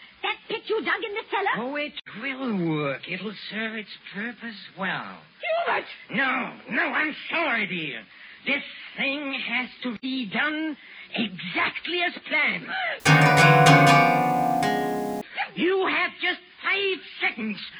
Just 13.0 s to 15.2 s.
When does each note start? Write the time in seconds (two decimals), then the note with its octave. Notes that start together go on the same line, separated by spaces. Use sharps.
13.05 D3 D#3 F3 F#3 A#3 C#4
13.21 B4 D5
13.37 D3 E3 F#3 F4
13.66 D3 D#3 F3 B3 C#4 D4
13.87 F3 B3 C#4 D4 D5
14.63 G#3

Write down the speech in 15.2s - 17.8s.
You have just five seconds